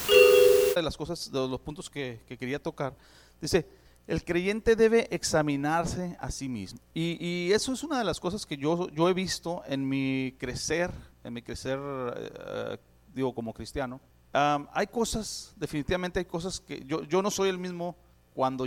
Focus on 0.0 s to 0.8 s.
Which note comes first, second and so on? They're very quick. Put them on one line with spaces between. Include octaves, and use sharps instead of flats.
G#4 B4 G4